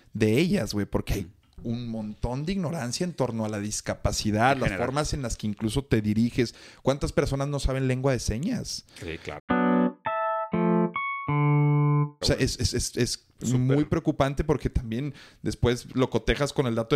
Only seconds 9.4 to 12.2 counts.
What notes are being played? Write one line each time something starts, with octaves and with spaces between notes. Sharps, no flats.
F#3 B3 D4
E5 A5
F3 A3
C#6
D3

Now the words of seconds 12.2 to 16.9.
O sea, es, es, es, muy preocupante porque también después lo cotejas con el dato